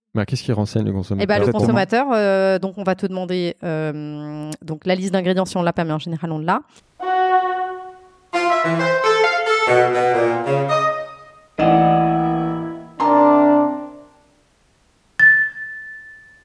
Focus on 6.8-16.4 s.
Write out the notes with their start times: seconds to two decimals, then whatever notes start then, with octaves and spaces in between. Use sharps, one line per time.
7.01 F#4 F#5
8.34 F4
8.50 E5
8.64 E3
8.79 C5
9.04 A4
9.23 F5
9.46 A4
9.67 B2
9.94 B2
10.13 A#2
10.45 C#3
10.69 D#5
11.59 A1 A#3 E4 D5 D#5 F#5 E7
13.00 C3 D4 A#4 D5 A5 A#5 C6
15.20 A6